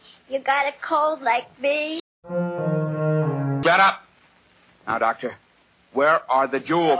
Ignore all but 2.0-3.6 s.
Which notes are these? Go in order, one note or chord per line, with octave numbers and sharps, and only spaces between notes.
F3
D#3
D#3
C#3